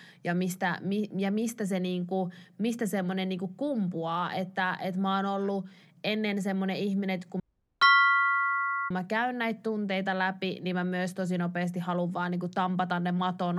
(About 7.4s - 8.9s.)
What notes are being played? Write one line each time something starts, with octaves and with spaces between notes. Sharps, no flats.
C#6 F6 B6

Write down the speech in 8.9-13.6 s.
mä käyn näitä tunteita läpi, niin mä myös tosi nopeasti haluan vaan niin kuin tampata ne maton